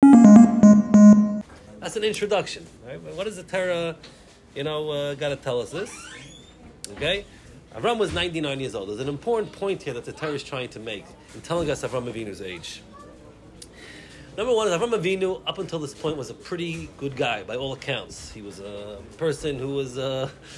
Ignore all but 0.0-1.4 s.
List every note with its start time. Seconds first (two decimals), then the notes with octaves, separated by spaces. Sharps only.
0.03 C#4
0.13 A#3
0.25 G#3
0.36 A#3
0.63 G#3
0.94 G#3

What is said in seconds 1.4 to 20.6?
That's an introduction. Right? What does the Torah, you know, uh, got to tell us this? Okay? Avram was 99 years old. There's an important point here that the Torah is trying to make in telling us Avram Avinu's age. Number one is Avram Avinu, up until this point, was a pretty good guy by all accounts. He was a person who was a,